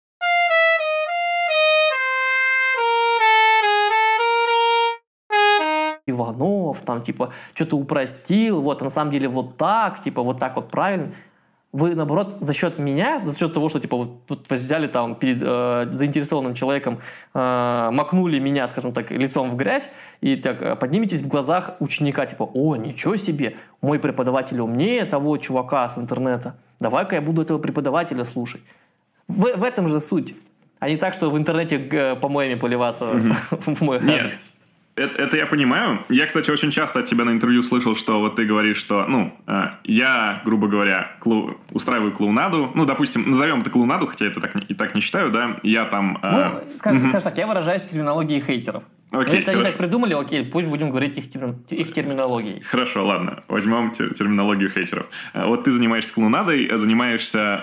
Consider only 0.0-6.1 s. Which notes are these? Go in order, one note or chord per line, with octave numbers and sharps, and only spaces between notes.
F5
E5
D#5
F5
D#5
C5
A#4
A4
G#4
A4
A#4
A#4
G#4
D#4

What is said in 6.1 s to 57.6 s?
Иванов, там, типа, что-то упростил, вот, а на самом деле вот так, типа, вот так вот правильно вы, наоборот, за счет меня, за счет того, что, типа, вот, вот взяли там перед э, заинтересованным человеком, э, макнули меня, скажем так, лицом в грязь, и так э, подниметесь в глазах ученика, типа, о, ничего себе, мой преподаватель умнее того чувака с интернета, давай-ка я буду этого преподавателя слушать. В, в этом же суть. А не так, что в интернете э, помоями поливаться в мой адрес. Это, это я понимаю. Я, кстати, очень часто от тебя на интервью слышал, что вот ты говоришь, что, ну, э, я, грубо говоря, клу... устраиваю клоунаду. Ну, допустим, назовем это клоунаду, хотя это так, и так не считаю, да. Я там... Э... Ну, скажем, угу. так, я выражаюсь терминологией хейтеров. Окей, Если хорошо. они так придумали, окей, пусть будем говорить их, их терминологией. Хорошо, ладно. Возьмем терминологию хейтеров. Э, вот ты занимаешься клоунадой, занимаешься...